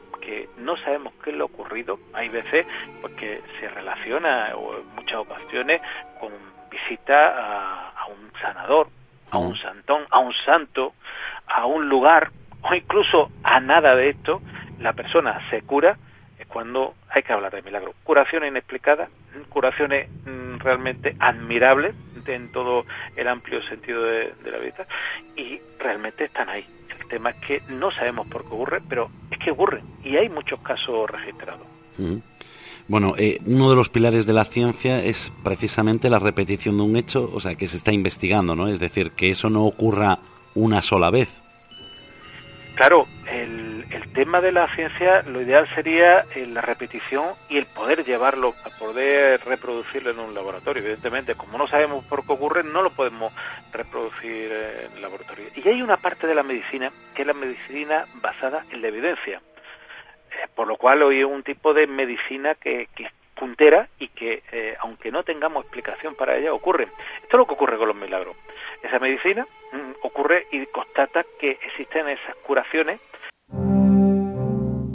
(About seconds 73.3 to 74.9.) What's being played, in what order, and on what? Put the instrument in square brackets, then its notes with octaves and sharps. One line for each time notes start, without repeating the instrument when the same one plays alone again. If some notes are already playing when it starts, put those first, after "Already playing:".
[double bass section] F2 C3 G3
D2 C3